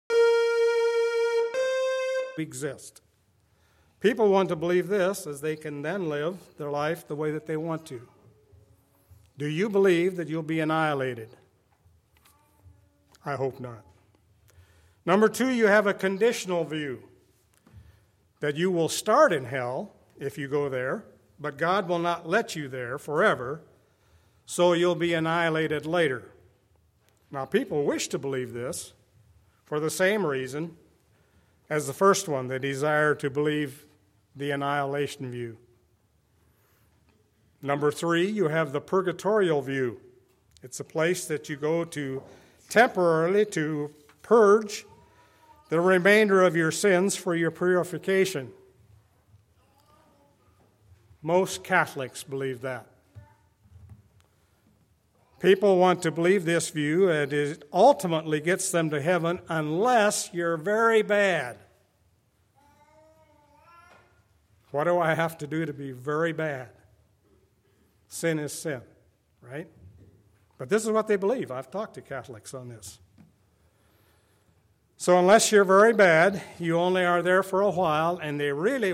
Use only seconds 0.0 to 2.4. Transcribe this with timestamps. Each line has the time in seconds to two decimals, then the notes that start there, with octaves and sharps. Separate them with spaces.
0.10 A#4
1.54 C5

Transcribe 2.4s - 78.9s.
exist. People want to believe this as they can then live their life the way that they want to. Do you believe that you'll be annihilated? I hope not. Number two, you have a conditional view that you will start in hell if you go there, but God will not let you there forever, so you'll be annihilated later. Now, people wish to believe this for the same reason as the first one. They desire to believe the annihilation view. Number three, you have the purgatorial view. It's a place that you go to temporarily to purge the remainder of your sins for your purification. Most Catholics believe that. People want to believe this view, and it ultimately gets them to heaven unless you're very bad. What do I have to do to be very bad? Sin is sin, right? But this is what they believe. I've talked to Catholics on this. So, unless you're very bad, you only are there for a while, and they really